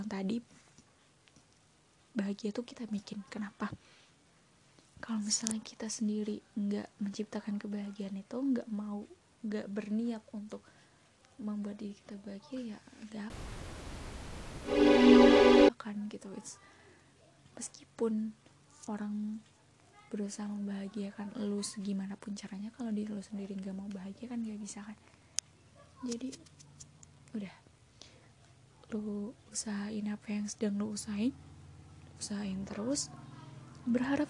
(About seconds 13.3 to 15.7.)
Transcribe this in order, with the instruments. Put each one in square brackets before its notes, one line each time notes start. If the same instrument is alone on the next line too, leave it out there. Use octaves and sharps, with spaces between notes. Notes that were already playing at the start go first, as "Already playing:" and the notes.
[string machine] B3 D4 G4 G#4 B4 C#5